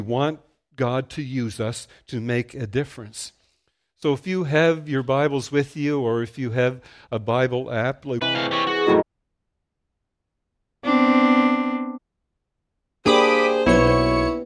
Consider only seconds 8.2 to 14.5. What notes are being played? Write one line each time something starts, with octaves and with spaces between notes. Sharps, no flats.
C3 E3 B4
A2 B4 F5
G4 C#5
F#4 G#4
F2 A2 F#3 D#4 A4 A#4
B3 C4 D4
A#3 D4 G4 G#4 C5 B5 D6 D#6
B1 B3 E4 C#5 C#7